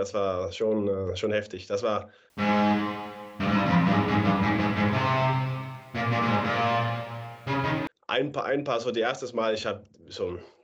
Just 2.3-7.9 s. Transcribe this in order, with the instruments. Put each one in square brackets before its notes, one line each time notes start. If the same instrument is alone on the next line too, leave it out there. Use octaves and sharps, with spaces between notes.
[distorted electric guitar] G#2
G2
G#2
G2
F2
G2
G#2
G#2
G2
G#2
G#2
G#2
C3
A#2
A#2
A#2
G#2
A#2
C#3
D#3